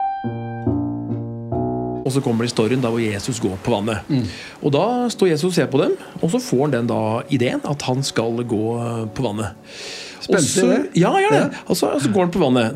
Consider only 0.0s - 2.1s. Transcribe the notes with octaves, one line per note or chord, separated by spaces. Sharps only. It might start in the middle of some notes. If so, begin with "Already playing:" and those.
Already playing: G5
A#2
A#1
A#2
B1